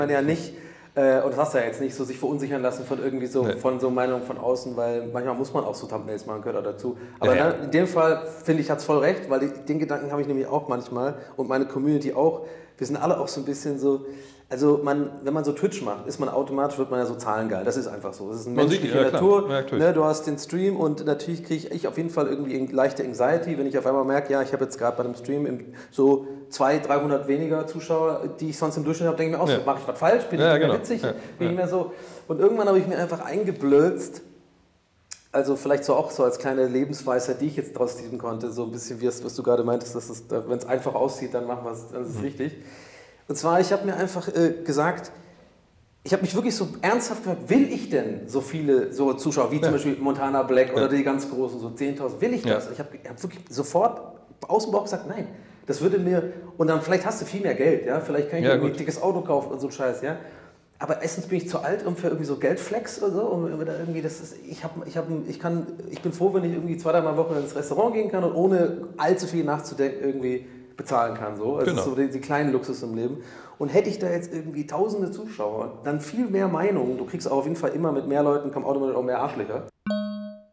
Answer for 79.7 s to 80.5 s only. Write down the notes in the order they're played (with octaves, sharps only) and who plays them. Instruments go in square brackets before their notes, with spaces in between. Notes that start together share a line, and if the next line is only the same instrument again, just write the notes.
[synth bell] G#3 D#5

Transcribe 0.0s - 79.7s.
man ja nicht, äh, und das hast du ja jetzt nicht, so sich verunsichern lassen von irgendwie so, Nee. von so Meinungen von außen, weil manchmal muss man auch so Thumbnails machen, gehört auch dazu. Aber Ja, ja. dann, in dem Fall finde ich, hat es voll recht, weil die, den Gedanken habe ich nämlich auch manchmal und meine Community auch. Wir sind alle auch so ein bisschen so, also man, wenn man so Twitch macht, ist man automatisch, wird man ja so zahlengeil. Das ist einfach so. Das ist eine Man sieht die, menschliche ja, klar. Natur. Ja, ne, du hast den Stream und natürlich kriege ich auf jeden Fall irgendwie leichte Anxiety, wenn ich auf einmal merke, ja, ich habe jetzt gerade bei einem Stream so 200, 300 weniger Zuschauer, die ich sonst im Durchschnitt habe, denke ich mir auch, Ja. so, mache ich was falsch, bin Ja, ich genau. witzig, Ja, bin ich ja. mehr so. Und irgendwann habe ich mir einfach eingeblözt, also vielleicht so auch so als kleine Lebensweisheit, die ich jetzt daraus ziehen konnte, so ein bisschen wie es, was du gerade meintest, dass es, wenn es einfach aussieht, dann machen wir es, dann ist es Mhm. richtig. Und zwar, ich habe mir einfach äh, gesagt, ich habe mich wirklich so ernsthaft gefragt, will ich denn so viele so Zuschauer, wie zum Beispiel Montana Black oder Ja. die ganz großen, so 10.000, will ich Ja. das? Ich habe hab wirklich sofort aus dem Bauch gesagt, nein. Das würde mir, und dann vielleicht hast du viel mehr Geld, ja, vielleicht kann ich Ja, mir irgendwie ein dickes Auto kaufen und so ein Scheiß, ja. Aber erstens bin ich zu alt, um für irgendwie so Geldflex oder so. Um, oder irgendwie das ist, ich, hab, ich, hab, ich, kann, ich bin froh, wenn ich irgendwie zwei, dreimal Woche ins Restaurant gehen kann und ohne allzu viel nachzudenken irgendwie bezahlen kann. So. Das Genau. ist so die, die kleinen Luxus im Leben. Und hätte ich da jetzt irgendwie tausende Zuschauer, dann viel mehr Meinungen. Du kriegst auch auf jeden Fall immer mit mehr Leuten, kommen automatisch auch mehr Arschlöcher.